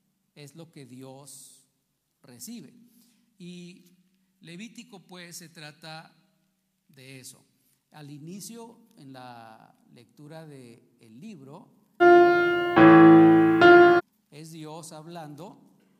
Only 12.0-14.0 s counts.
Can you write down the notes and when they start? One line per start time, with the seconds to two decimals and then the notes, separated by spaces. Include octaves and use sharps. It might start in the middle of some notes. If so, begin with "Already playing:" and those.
Already playing: F4
12.76 A2 E3
13.61 F4